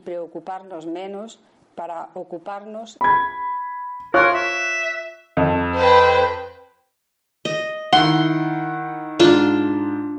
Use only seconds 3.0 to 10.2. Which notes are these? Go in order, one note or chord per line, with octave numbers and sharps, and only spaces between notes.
B5 G#6
F4 A#4 C#5 F#6
E5
F2
B4 C5 G5
D#5
D#3 E4 F#5 C6
G#2 D4 F4